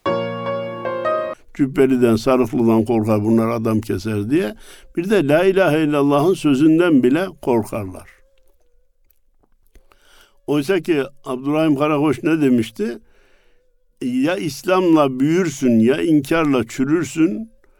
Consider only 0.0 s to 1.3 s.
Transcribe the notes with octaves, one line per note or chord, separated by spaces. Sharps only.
A#2 F3 A#3 C#5
C#5
C5
D#5